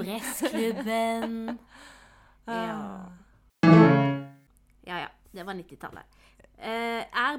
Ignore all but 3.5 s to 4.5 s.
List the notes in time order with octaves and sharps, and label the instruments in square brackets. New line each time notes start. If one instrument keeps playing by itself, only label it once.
[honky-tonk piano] E3
A3
C#3